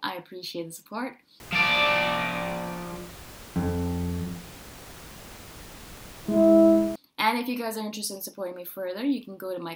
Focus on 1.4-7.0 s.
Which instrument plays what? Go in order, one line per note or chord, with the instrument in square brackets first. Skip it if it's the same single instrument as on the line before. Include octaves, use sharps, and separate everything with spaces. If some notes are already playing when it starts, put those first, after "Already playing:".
[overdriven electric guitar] F3 D5
[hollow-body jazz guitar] F2
[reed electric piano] G#3 [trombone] E4